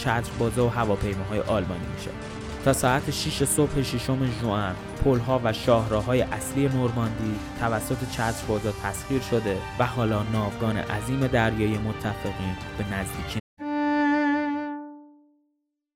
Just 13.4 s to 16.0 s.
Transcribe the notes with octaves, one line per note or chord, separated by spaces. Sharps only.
D4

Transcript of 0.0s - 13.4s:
چتر بازا و هواپیماهای آلمانی میشه. تا ساعت 6 صبح ششم ژوئن پلها و شاهراهای اصلی نورماندی توسط بازا تسخیر شده و حالا ناوگان عظیم دریایی متفقین به نزدیکی